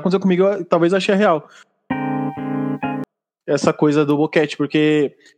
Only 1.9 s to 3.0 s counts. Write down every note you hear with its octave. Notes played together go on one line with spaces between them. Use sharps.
D3 G#3 C4 G5 A#5
D3 G#3 C4
D3 G#3 C4 F5 G#5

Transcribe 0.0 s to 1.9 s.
aconteceu comigo, eu, talvez achei real.